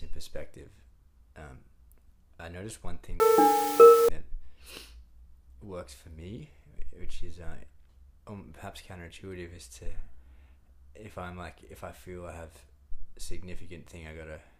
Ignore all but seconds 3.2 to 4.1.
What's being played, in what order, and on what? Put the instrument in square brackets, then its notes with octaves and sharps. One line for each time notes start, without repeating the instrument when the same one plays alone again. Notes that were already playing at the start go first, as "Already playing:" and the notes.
Already playing: [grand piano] A4 [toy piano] A#4
[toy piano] D4
A#4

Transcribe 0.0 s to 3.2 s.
in perspective, um, I noticed one thing